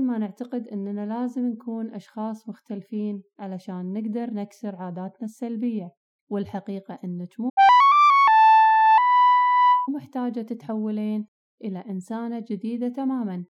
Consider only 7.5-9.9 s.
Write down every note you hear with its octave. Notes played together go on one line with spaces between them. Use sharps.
G5
B5
C#6
D6
C#6
A5
B5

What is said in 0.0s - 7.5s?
ما نعتقد أننا لازم نكون أشخاص مختلفين علشان نقدر نكسر عاداتنا السلبية والحقيقة أنك مو